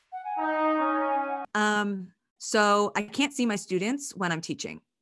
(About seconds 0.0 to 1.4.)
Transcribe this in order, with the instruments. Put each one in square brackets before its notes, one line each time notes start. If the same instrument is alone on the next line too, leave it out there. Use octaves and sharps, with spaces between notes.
[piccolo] F#5
G#5
[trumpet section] D#4 [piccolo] A#5
[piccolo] A#5
[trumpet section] C#4 [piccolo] C#6
[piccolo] G#5
G#5
F#5